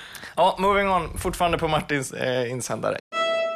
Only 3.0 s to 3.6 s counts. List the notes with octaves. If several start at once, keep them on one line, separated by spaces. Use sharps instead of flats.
E5